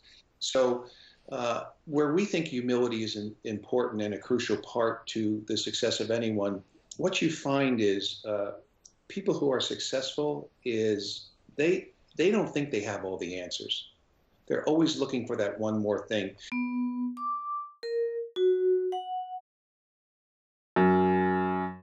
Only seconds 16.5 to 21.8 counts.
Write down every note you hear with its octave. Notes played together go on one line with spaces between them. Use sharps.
B3
D6
A#4
F#4
F#5
F#2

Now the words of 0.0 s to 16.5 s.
So, uh, where we think humility is in, important and a crucial part to the success of anyone, what you find is uh, people who are successful is they they don't think they have all the answers. They're always looking for that one more thing.